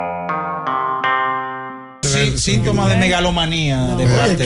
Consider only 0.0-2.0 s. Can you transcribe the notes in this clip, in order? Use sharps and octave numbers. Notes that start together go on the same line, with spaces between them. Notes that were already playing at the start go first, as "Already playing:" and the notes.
Already playing: F2
D#3
C3
C3 C4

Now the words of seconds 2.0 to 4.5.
sí- síntomas de megalomanía. de Oye, parte